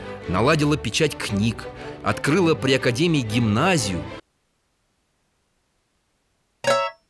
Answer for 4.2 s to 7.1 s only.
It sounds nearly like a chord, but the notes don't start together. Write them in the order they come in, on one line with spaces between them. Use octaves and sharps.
A#5 C#5 E5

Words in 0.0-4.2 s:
Наладила печать книг Открыла при Академии гимназию